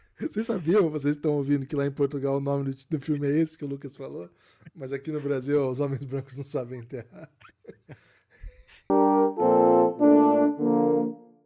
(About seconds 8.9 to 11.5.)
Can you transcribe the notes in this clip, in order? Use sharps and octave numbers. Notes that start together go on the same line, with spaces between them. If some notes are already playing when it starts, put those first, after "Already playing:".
Already playing: G3 D4 G4 A#4
A#2 F3 C4 F4 A4
A#2 A3 D4 A4
D3 F3 A#3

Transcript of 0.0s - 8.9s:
Vocês sabiam, vocês estão ouvindo que lá em Portugal o nome do, do filme é esse que o Lucas falou? Mas aqui no Brasil, os homens brancos não sabem enterrar.